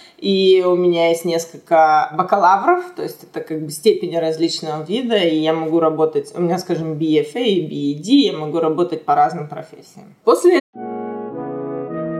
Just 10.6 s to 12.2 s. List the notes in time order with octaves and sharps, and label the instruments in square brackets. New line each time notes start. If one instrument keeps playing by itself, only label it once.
[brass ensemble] A#2 G#3 C#4 F#5
C#3 E3 B3
E3 A#3 D#5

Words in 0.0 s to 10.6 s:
и у меня есть несколько бакалавров, то есть это как бы степени различного вида, и я могу работать, у меня, скажем, BFA и BED, я могу работать по разным профессиям. После